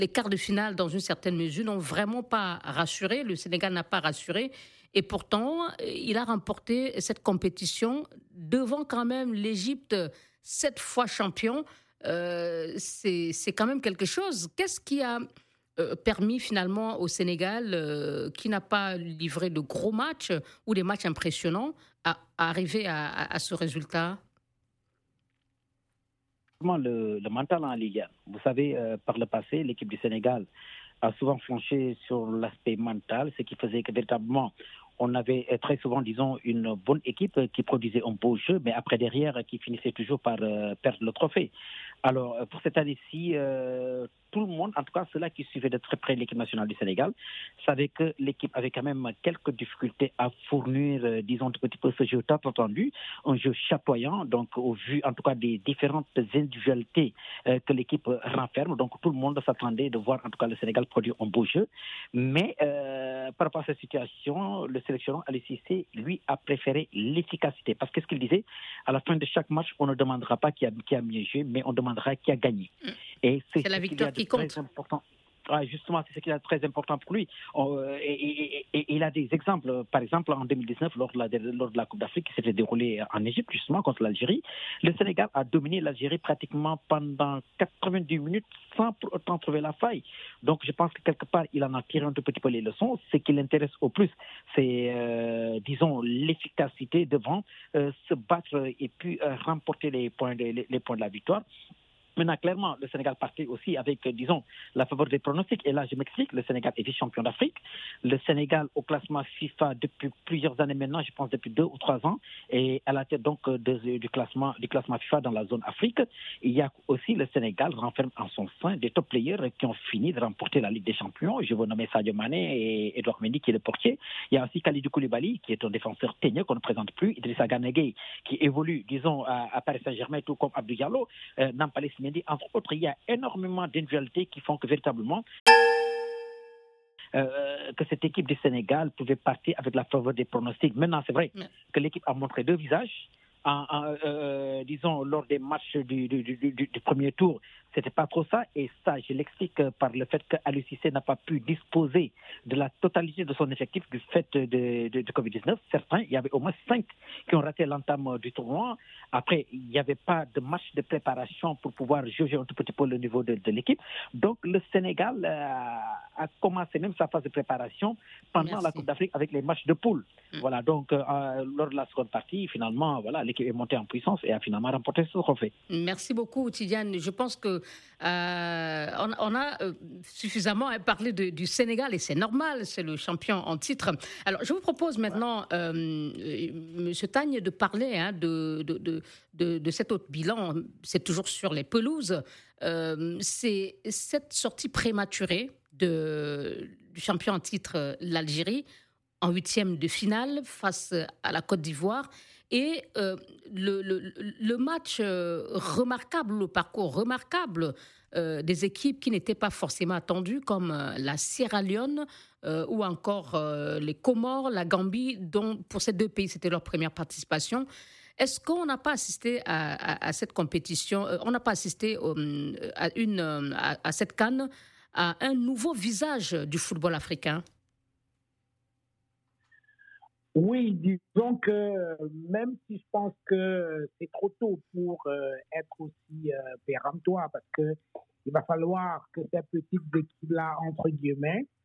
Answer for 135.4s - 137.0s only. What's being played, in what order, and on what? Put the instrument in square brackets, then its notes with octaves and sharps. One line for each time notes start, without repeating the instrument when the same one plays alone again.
[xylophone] A#4 G5 A5 G#6 A6